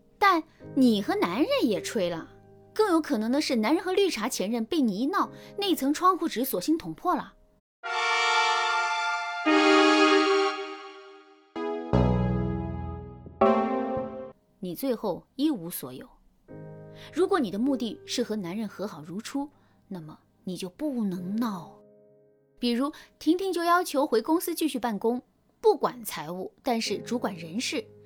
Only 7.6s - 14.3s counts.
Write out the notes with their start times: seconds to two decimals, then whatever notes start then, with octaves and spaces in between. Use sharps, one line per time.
7.84 F#4 A4 A#4 F5 A5 D6
9.46 D#4 G4 G#4 C#6 F6
11.56 B3 E4 G#4
11.93 B1 E2 E4 G#4
13.41 A3 A#3 C4 G4 C#5 E5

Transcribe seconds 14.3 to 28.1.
你最后一无所有。如果你的目的是和男人和好如初，那么你就不能闹。比如婷婷就要求回公司继续办公，不管财务，但是主管人事，